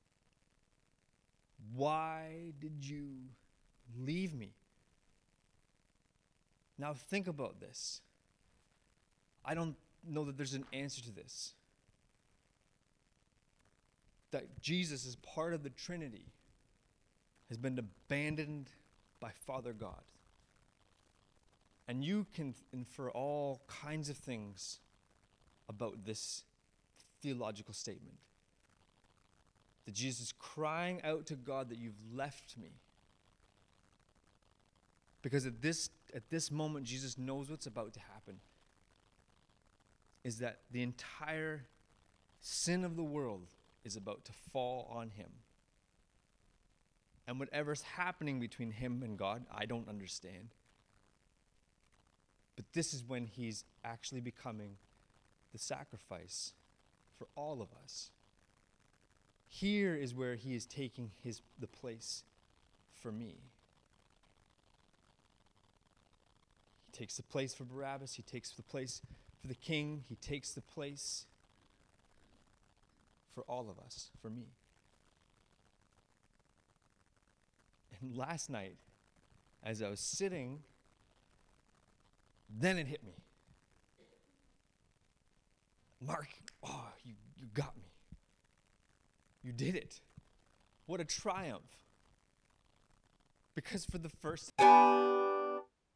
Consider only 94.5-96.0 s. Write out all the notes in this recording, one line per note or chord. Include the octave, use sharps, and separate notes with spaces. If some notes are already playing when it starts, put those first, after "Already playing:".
B3 D4 G4 G#5